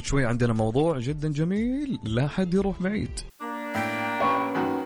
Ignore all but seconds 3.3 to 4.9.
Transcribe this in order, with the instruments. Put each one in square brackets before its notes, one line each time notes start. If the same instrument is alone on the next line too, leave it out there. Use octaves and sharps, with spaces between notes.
[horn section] A#3 D4
[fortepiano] A2 [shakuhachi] G5
[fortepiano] A1 [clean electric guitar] C#4 B4 C#5
[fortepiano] F#2 D#3 F#4